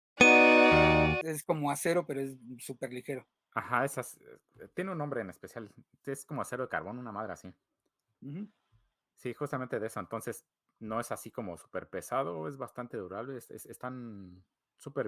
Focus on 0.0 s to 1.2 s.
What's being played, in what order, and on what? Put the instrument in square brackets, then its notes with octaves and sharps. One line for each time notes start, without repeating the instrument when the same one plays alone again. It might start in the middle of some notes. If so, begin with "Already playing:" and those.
[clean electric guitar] B3 [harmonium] D#4 [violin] F#4 D5 [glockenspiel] D#7
[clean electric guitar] D#2